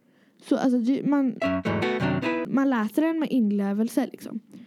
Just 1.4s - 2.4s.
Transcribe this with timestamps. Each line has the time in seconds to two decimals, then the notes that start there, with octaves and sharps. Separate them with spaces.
1.42 F#2 C#4 E5
1.65 E2 G#2 E3 F#3 A3
1.82 A3 B3 F#4
2.00 F#2 C3 D#3 F#3 D4
2.22 B3 D#4 E4 A4 B4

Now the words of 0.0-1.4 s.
så alltså man,